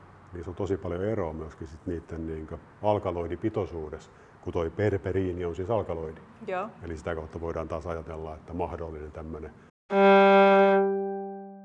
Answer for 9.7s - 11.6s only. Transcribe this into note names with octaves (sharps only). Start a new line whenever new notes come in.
G3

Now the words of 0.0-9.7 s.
niissä on tosi paljon eroa myöskin sit niiden niin alkaloidipitoisuudessa, kun toi perperiini on siis alkaloidi. Joo. Eli sitä kautta voidaan taas ajatella, että mahdollinen tämmöinen